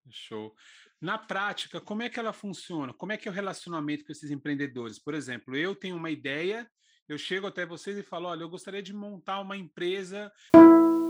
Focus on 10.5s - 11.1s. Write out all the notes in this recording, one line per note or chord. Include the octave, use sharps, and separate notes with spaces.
E4